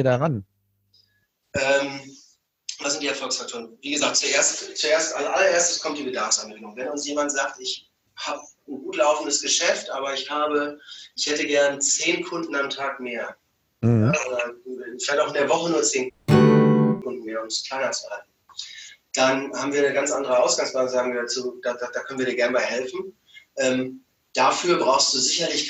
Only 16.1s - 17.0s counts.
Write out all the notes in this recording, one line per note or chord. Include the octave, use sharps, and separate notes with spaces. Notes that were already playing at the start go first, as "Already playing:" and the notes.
D3 D#3 G3 A3 F#4 B4